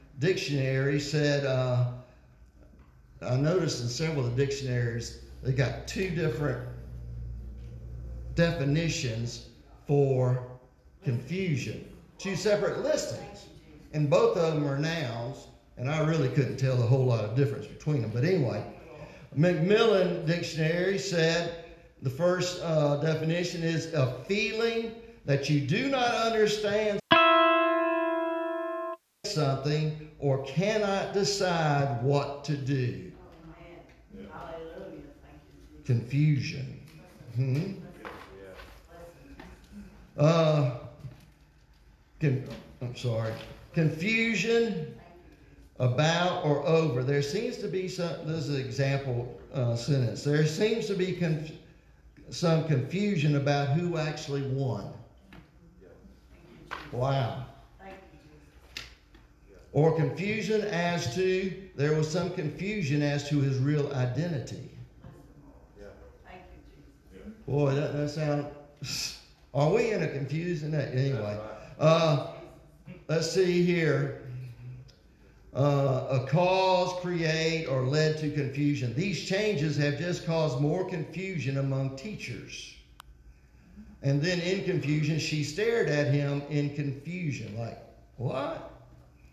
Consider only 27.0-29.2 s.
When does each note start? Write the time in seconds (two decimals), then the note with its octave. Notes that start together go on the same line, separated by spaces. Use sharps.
27.12 E4 F4 E5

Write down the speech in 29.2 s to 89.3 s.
something or cannot decide what to do. Hallelujah. Thank you, Jesus. Confusion. Hmm? Uh, con- I'm sorry. Confusion about or over. There seems to be some. This is an example uh, sentence. There seems to be conf- some confusion about who actually won. Wow. Or confusion as to there was some confusion as to his real identity. Yeah. Thank you, Jesus. Boy, that, that sound. Are we in a confusing anyway? Uh, let's see here. Uh, a cause create or led to confusion. These changes have just caused more confusion among teachers. And then in confusion, she stared at him in confusion, like, what?